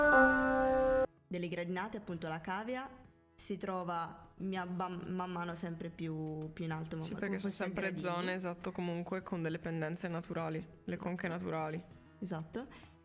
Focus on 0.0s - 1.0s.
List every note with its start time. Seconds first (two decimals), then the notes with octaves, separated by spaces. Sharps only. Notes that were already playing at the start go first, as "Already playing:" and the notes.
Already playing: D4
0.12 C4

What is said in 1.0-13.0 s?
delle gradinate, appunto la cavea, si trova man man mano sempre più, più in alto. Sì, perché sono sempre gradini. zone, esatto, comunque con delle pendenze naturali, le conche naturali. Esatto.